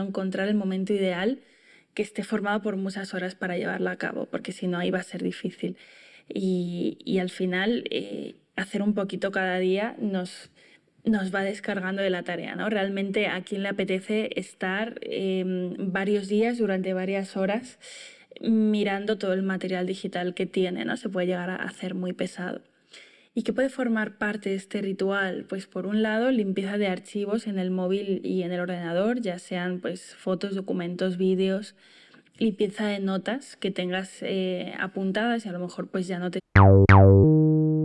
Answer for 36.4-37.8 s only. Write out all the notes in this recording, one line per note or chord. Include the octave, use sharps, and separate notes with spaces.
G2
G2
D#3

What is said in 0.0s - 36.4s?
encontrar el momento ideal que esté formado por muchas horas para llevarla a cabo, porque si no ahí va a ser difícil. Y, al final, eh, hacer un poquito cada día nos, nos va descargando de la tarea, ¿no? Realmente a quien le apetece estar em, varios días durante varias horas mirando todo el material digital que tiene, ¿no? Se puede llegar a hacer muy pesado. ¿Y qué puede formar parte de este ritual? Pues por un lado, limpieza de archivos en el móvil y en el ordenador, ya sean pues fotos, documentos, vídeos, limpieza de notas que tengas eh, apuntadas y a lo mejor pues ya no te